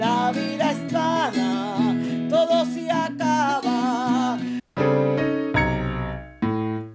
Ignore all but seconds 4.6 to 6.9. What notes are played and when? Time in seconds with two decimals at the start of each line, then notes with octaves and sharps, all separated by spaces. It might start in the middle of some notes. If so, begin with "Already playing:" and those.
4.77 C#3 G3 C4 D4 G#4 A4
5.17 C#4 D#4 A4 D#5
5.54 B1 C3 A#5 G#6 C#7
6.42 A2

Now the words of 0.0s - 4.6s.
La vida es vana, todo se acaba.